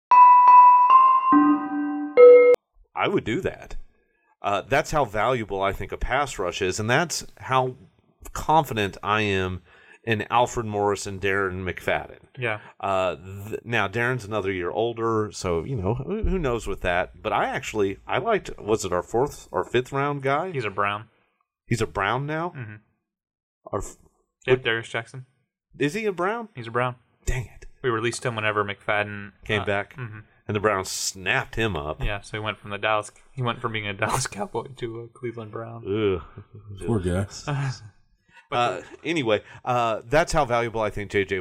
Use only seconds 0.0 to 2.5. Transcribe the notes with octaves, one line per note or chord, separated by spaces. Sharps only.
B5
B5
C6
D4
B4